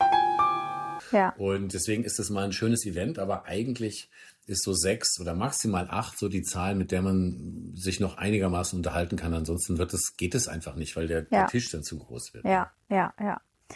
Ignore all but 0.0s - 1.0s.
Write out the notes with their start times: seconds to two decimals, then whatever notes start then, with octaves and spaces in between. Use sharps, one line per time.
0.01 G5
0.12 G#5
0.39 D6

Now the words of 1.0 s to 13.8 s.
Ja. Und deswegen ist es mal ein schönes Event, aber eigentlich ist so sechs oder maximal acht so die Zahl, mit der man sich noch einigermaßen unterhalten kann. Ansonsten wird es, geht es einfach nicht, weil der, ja. der Tisch dann zu groß wird. Ja, ja, ja.